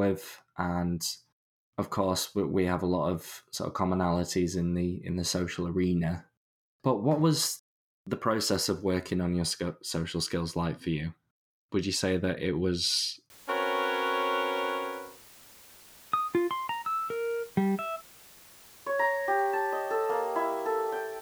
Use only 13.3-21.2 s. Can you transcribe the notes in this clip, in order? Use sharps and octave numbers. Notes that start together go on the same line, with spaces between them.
C4 C#4 F#4 A#4 B4 C#5
D#6
F4
C6
A#5
E6
A#4
G3
E5
C#5
A#5
G4
A5
D#5
A4
A#3
E4
A4
G5